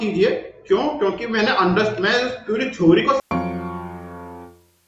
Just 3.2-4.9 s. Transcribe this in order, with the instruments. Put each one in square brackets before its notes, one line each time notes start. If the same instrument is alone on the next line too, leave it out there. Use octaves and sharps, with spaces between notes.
[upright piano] F2 F3 F#3 F4 C#6 D7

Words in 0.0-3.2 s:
कीजिए। क्यों? क्योंकि मैंने अंडर मैं पूरी थ्योरी को